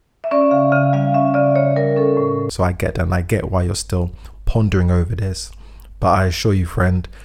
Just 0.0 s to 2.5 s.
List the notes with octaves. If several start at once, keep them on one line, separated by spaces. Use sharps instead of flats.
E5
C#4 D5
C#3 F5
C#3 F5
G3 F5
C#4 E5
C#3 D5
C#3 C#5
G3 A#4
C#4 A4
A2